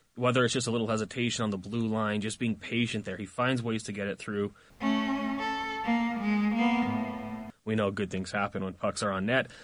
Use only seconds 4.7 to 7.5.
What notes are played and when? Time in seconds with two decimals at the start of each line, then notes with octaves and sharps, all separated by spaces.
4.81 A3 C#4
5.39 A4
5.84 A#3
6.20 G#3
6.56 A#3 B3
6.87 A2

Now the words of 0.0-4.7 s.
whether it's just a little hesitation on the blue line, just being patient there, he finds ways to get it through